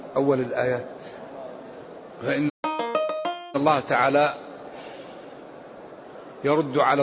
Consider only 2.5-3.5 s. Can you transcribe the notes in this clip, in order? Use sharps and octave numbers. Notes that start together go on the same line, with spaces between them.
D#4
A#3
D#5
D#5
F4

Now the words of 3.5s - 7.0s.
الله تعالى يرد على